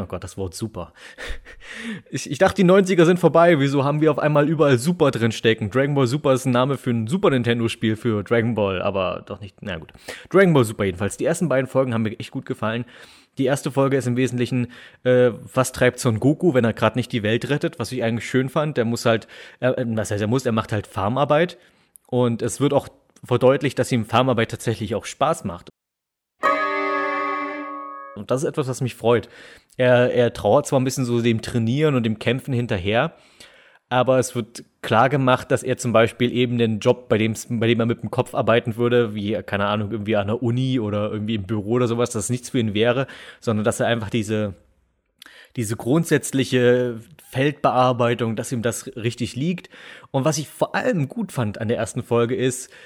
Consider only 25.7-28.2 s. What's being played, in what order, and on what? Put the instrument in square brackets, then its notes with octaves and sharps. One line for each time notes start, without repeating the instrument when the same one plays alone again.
[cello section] D4 G4 [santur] C#5 D#5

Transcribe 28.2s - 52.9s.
Und das ist etwas, was mich freut. Er, er trauert zwar ein bisschen so dem Trainieren und dem Kämpfen hinterher, aber es wird klar gemacht, dass er zum Beispiel eben den Job, bei dem, bei dem er mit dem Kopf arbeiten würde, wie, keine Ahnung, irgendwie an der Uni oder irgendwie im Büro oder sowas, dass nichts für ihn wäre, sondern dass er einfach diese, diese grundsätzliche Feldbearbeitung, dass ihm das richtig liegt. Und was ich vor allem gut fand an der ersten Folge ist